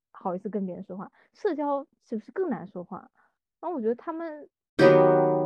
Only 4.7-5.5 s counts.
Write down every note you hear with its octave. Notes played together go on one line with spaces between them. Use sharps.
D#3 F#3 B3 G4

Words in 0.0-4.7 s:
好意思跟别人说话，社交是不是更难说话？然后我觉得他们